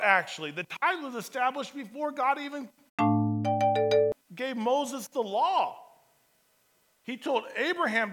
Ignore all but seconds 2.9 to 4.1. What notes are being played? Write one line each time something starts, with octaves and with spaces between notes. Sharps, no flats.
A2 A3 D4 F5 A5
D5 G5
D5 G5
A4 D5
A4 D5